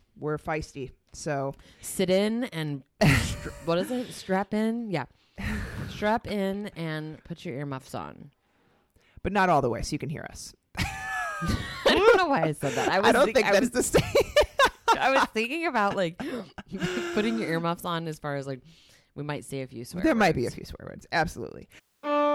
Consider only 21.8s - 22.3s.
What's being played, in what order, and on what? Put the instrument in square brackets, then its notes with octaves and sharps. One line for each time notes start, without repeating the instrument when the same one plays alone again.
[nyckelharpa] D4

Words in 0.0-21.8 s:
We're feisty, so Sit in and str- what is it? Strap in. Yeah, strap in and put your earmuffs on. but not all the way, so you can hear us. I don't know why I said that. I, was I don't think- think that's was, the same. I was thinking about like putting your earmuffs on as far as like we might say a few swear. there might be a few swear words, absolutely.